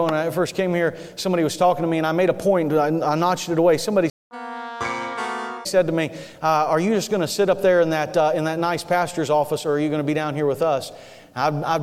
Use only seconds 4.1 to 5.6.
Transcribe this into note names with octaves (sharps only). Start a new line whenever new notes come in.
A#3 B3
A#2 C4 B5 D6 C#7
A3 B3 F#4 F6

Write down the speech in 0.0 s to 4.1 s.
when I first came here, somebody was talking to me, and I made a point. I, I notched it away. Somebody